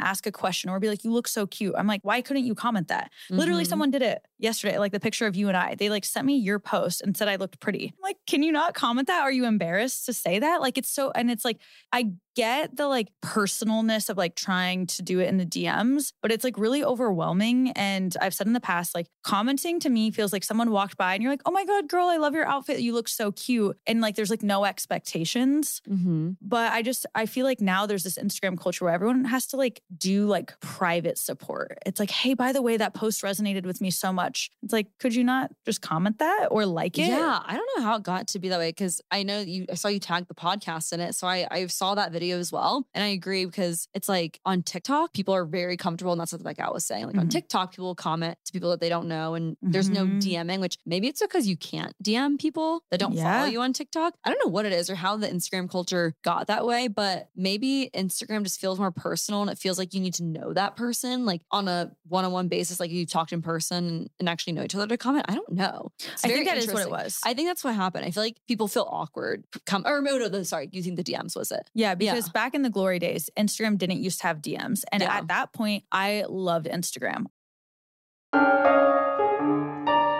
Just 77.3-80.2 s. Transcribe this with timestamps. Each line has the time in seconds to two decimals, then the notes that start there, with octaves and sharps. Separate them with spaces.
78.33 C#4 D4 G5 F6
78.64 C#5 D#5 F5 D#6
79.19 G#4
79.39 D3
79.87 D5 A#5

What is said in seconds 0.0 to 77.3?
ask a question or be like, you look so cute. I'm like, why couldn't you comment that? Literally, Mhm. someone did it yesterday, like the picture of you and I. They like sent me your post and said I looked pretty. I'm like, can you not comment that? Are you embarrassed to say that? Like, it's so, and it's like, I get the like personalness of like trying to do it in the DMs, but it's like really overwhelming. And I've said in the past, like commenting to me feels like someone walked by and you're like, oh my God, girl, I love your outfit. You look so cute. And like, there's like no expectations. Mhm. But I just I feel like now there's this Instagram culture where everyone has to like do like private support. It's like, hey, by the way, that post resonated with me so much. It's like, could you not just comment that or like it? Yeah, I don't know how it got to be that way because I know you. I saw you tag the podcast in it, so I I saw that video as well, and I agree because it's like on TikTok, people are very comfortable, and that's what like I was saying. Like on Mhm. TikTok, people will comment to people that they don't know, and there's no Mhm. DMing, which maybe it's because you can't DM people that don't Yeah. follow you on TikTok. I don't know what it is or how the Instagram culture got that way, but maybe Instagram just feels more personal, and it feels like you need to know that person like on a one-on-one basis, like you talked in person and, actually know each other to comment. I don't know. I think that is what it was. I think that's what happened. I feel like people feel awkward. Come or no, no, no, sorry, using the DMs was it? Yeah, because Yeah. back in the glory days, Instagram didn't used to have DMs. And Yeah. at that point, I loved Instagram.